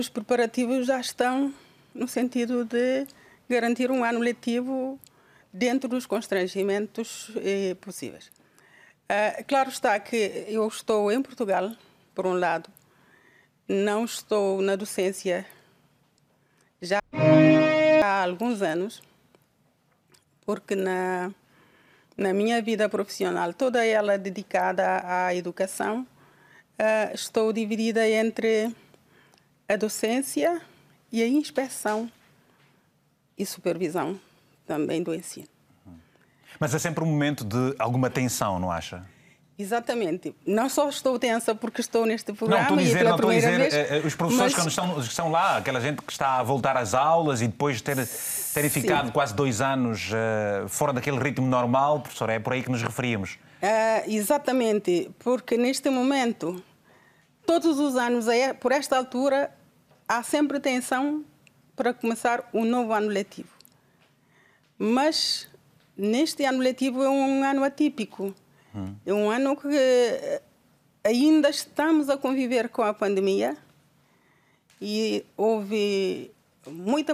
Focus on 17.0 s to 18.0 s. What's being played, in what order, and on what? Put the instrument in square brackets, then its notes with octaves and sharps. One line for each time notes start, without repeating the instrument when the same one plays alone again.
[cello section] C3 D#3 D#4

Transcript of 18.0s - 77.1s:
há alguns anos, porque na, na minha vida profissional, toda ela dedicada à educação, uh, estou dividida entre a docência e a inspeção e supervisão também do ensino. Mas é sempre um momento de alguma tensão, não acha? Exatamente. Não só estou tensa porque estou neste programa não, estou a dizer, e não estou a dizer, vez, eh, eh, os professores mas... que estão, estão lá, aquela gente que está a voltar às aulas e depois de ter, terem ficado quase dois anos uh, fora daquele ritmo normal, professor, é por aí que nos referíamos. Uh, exatamente, porque neste momento, todos os anos, é, por esta altura, há sempre tensão para começar um novo ano letivo. Mas neste ano letivo é um ano atípico é um ano que eh, ainda estamos a conviver com a pandemia e houve muita